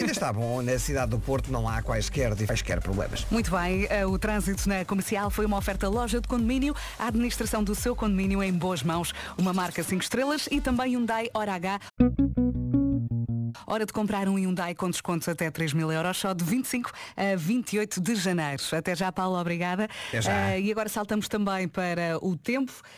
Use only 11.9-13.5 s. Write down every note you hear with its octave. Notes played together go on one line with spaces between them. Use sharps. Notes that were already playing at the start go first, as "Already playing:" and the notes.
B1 B3
B1 C#4
B1 B3
B2
A#1 C#4
A#2
A#2
A#2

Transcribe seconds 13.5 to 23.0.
hora de comprar um Hyundai com descontos até 3 mil euros, só de 25 a 28 de janeiro. Até já, Paulo, obrigada. Já. Eh, e agora saltamos também para o tempo